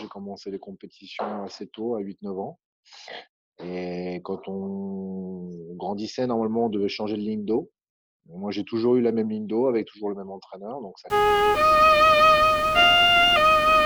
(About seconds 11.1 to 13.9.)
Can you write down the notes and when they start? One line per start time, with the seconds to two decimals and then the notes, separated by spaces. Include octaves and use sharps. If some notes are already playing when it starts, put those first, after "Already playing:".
Already playing: G#4
11.57 D#5
12.76 F5
13.36 D#5